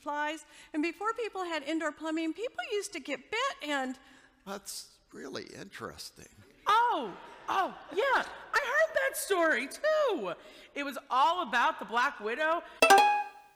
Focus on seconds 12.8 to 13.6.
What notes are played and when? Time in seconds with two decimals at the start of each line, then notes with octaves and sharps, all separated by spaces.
12.82 E5
12.90 G4
12.98 G#5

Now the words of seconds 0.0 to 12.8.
flies. And before people had indoor plumbing, people used to get bit and. That's really interesting. Oh, oh, yeah, I heard that story too. It was all about the Black Widow